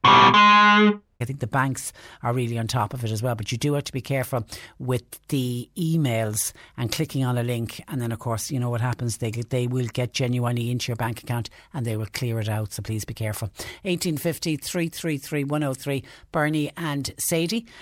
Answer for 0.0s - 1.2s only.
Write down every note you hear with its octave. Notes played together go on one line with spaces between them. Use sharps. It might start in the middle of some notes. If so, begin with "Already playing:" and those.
B2 G3
G#3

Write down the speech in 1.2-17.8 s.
I think the banks are really on top of it as well. But you do have to be careful with the emails and clicking on a link, and then of course you know what happens. They they will get genuinely into your bank account and they will clear it out. So please be careful. 1850 333 103. Bernie and Sadie